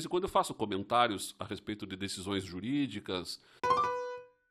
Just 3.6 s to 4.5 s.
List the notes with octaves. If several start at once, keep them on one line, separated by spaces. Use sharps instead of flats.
B4
C6
D6
B4